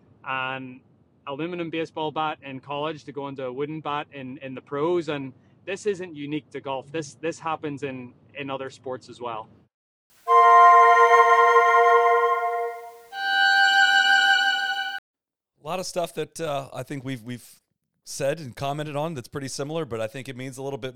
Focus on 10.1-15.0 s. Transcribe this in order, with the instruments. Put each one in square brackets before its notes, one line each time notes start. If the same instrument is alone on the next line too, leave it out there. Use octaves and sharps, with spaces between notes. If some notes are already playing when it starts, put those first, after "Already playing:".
[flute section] A#4 F5 [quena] C6
[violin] G5 F#6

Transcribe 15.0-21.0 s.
A lot of stuff that uh, I think we've we've said and commented on that's pretty similar, but I think it means a little bit